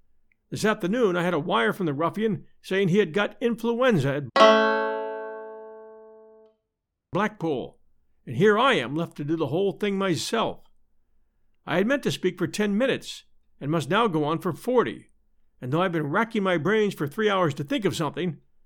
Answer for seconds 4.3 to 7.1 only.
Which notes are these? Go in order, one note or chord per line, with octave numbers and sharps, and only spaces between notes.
A3 C#4